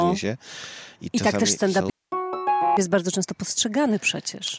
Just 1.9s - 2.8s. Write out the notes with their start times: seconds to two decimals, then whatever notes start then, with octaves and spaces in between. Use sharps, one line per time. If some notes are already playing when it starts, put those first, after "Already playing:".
2.12 F#4
2.33 E6
2.47 G#5
2.61 F3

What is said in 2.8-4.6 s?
jest bardzo często postrzegany przecież.